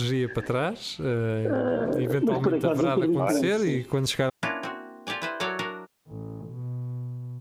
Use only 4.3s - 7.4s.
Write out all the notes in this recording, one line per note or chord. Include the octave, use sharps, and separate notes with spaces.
A#3 B3 C#4 D4 E4 F4
C4 F#4
F4 G4 A4 D5 G#5
E4 B4 C5
F#3 F#4 A4 A#4 C#5 D5
D4 F#4 A#4
A1
B2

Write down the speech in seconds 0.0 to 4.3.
Geria para trás. eh, eventualmente haverá de acontecer sim. e quando chegar